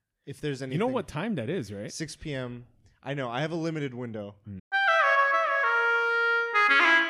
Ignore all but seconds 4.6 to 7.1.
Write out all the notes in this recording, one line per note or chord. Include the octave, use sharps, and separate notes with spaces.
G5
E5
C#5
C#5
E5
C#5
A#4
G#4
C#4
F4
E4